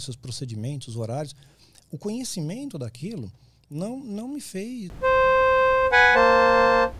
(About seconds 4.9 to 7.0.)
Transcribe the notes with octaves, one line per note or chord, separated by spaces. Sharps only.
C5
B4 F#5 G#5
A#3 C5 A5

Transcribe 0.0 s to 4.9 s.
seus procedimentos, horários. O conhecimento daquilo não, não me fez,